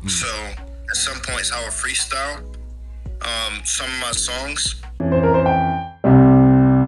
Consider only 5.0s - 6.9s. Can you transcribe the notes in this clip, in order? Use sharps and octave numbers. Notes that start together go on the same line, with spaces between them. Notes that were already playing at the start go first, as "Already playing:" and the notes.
Already playing: F2 E3 C#4
C5
A#4
C5
G5
C2 C3 G3